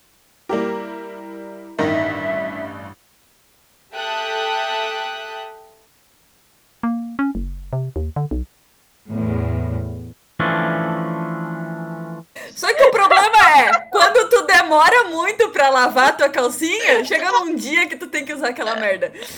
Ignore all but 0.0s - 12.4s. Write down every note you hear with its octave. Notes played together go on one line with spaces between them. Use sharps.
G3 A#3 E4 G4 A#4
A1 G2 D#3 E5 A#6
G4 A4 E5 G5 D#6 F#6
A#3
C#4
F#1
C3
D#2
D3
B1
E2 A2
E3 F3 A3 C#4 D4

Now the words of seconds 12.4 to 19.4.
Só que o problema é, quando tu demora muito pra lavar tua calcinha, chega num dia que tu tem que usar aquela merda.